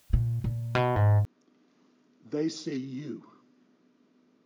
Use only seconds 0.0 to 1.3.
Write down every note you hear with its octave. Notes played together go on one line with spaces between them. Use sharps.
A#2
A#2
B2
G#2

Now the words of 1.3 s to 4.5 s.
they see you.